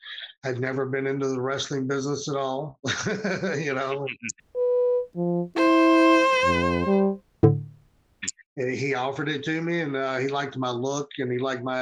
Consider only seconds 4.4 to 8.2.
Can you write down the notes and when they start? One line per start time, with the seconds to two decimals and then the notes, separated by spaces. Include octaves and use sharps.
4.56 B4
5.16 F3
5.57 E4 C5
6.44 F2
6.87 G3
7.43 A2 D3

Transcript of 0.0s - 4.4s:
had never been into the wrestling business at all. you know,